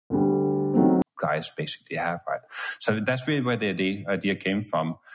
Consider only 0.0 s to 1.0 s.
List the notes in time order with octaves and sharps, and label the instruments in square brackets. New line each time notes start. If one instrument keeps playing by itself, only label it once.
[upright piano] D2 D3 G3
D#3 F#3 A3 C4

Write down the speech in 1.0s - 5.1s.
guys basically have, right? So that's really where the, the idea came from.